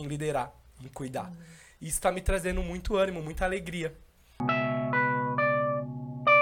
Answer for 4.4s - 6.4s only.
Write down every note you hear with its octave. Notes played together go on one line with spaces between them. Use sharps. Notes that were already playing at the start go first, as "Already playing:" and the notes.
Already playing: C#2 B2 C#4
E5
B4
D5
D5